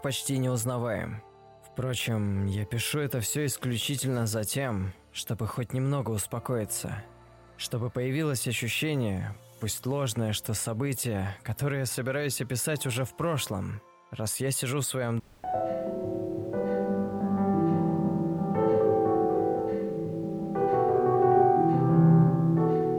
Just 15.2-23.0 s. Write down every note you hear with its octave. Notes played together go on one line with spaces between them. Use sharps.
F#5
A2 C5 E5
F#3
F#3
A2
A2
A2
G3 B4 D5
G3
G2
G3
G2
G3
E3
F#2
F#2
F#2
E3
G3
A2 A4 C5
A2 A4
G4
A2
A2 F#4 A4
F#3
G4 B4
A2
A2 A4 C5
G3
E3
A2
G3
G3
B2 G4 B4
B2 F#4 A4
B2 G4
B2 F#4
G4
B2 F#4
G4
B2
E3
C3
E2
C3
E2
E3
B2 F#4 A4
B2